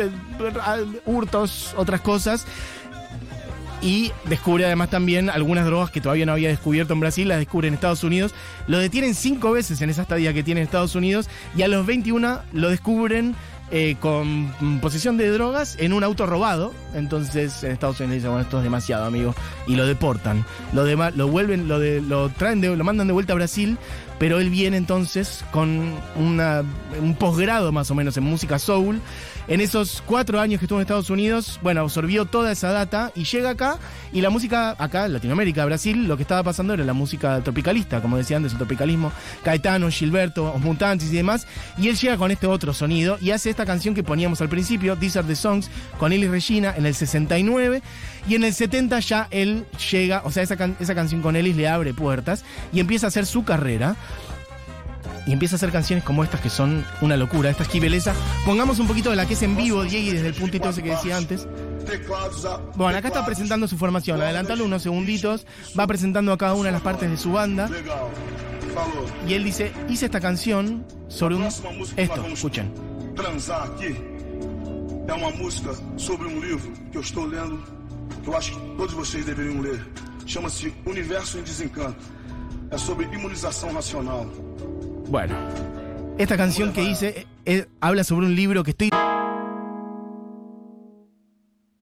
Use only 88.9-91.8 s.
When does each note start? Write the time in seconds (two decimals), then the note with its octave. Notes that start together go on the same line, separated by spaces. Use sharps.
88.92 G#3 A#3 E4 G#4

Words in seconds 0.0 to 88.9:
eh, hurtos, otras cosas. Y descubre además también algunas drogas que todavía no había descubierto en Brasil, las descubre en Estados Unidos. Lo detienen cinco veces en esa estadía que tiene en Estados Unidos y a los 21 lo descubren eh, con posesión de drogas en un auto robado. Entonces en Estados Unidos dicen, bueno, esto es demasiado, amigo. Y lo deportan. Lo, dema- lo vuelven, lo, de, lo traen, de- lo mandan de vuelta a Brasil. Pero él viene entonces con un posgrado más o menos en música soul. En esos cuatro años que estuvo en Estados Unidos, bueno, absorbió toda esa data y llega acá. Y la música acá, Latinoamérica, Brasil, lo que estaba pasando era la música tropicalista, como decía antes, el tropicalismo. Caetano, Gilberto, Os Mutantes y demás. Y él llega con este otro sonido y hace esta canción que poníamos al principio, These Are the Songs, con Elis Regina en el 69. Y en el 70 ya él llega, o sea, esa, esa canción con Ellis le abre puertas y empieza a hacer su carrera. Y empieza a hacer canciones como estas que son una locura, esta esquiveleza. Pongamos un poquito de la que es en vivo, Diego, desde el puntito ese que decía antes. Bueno, acá está presentando su formación. Adelantalo unos segunditos. Va presentando a cada una de las partes de su banda. Y él dice, hice esta canción sobre un... Esto, escuchen. é uma música sobre um livro que eu estou lendo, que eu acho que todos vocês deveriam ler. Chama-se Universo em Desencanto. É sobre imunização racional. Bueno, esta canción que hice eh, eh, habla sobre un libro que estoy